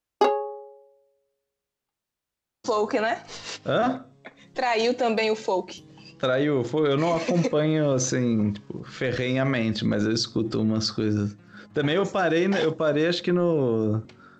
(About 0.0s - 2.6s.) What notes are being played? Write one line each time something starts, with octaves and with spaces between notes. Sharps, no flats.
G#4 C#5